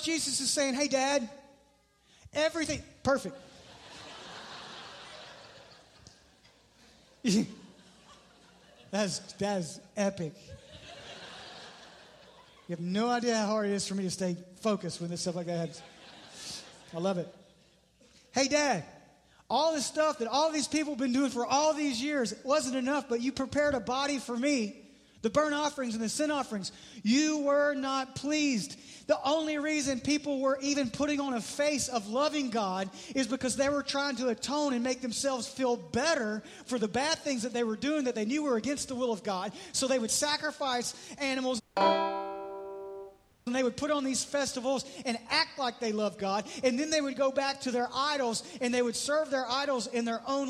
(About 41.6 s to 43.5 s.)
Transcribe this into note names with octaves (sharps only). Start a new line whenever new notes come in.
G3 E4